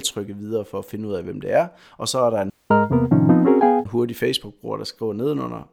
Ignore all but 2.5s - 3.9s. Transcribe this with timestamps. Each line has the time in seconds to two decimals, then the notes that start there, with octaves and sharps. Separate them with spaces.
2.70 G#2 G#3 A#4 D#5 A#5 F6
2.90 E2 C3 A#3 B3 A#4
3.11 A2 C3 D#3 F3 C#4 D#4
3.29 F3 B3 C4 D#4
3.45 C4 C#4 F#4 G#4 A#4
3.61 B3 G#4 F5 G5 G#5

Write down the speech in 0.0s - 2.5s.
trykke videre for at finde ud af, hvem det er, og så er der en